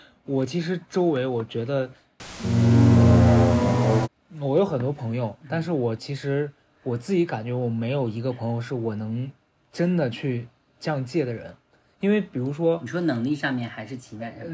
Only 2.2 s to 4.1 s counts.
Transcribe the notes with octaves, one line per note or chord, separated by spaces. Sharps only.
F#2 A#2
F2
F2 B2
G2
G#2
A2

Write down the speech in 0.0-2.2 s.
我其实周围我觉得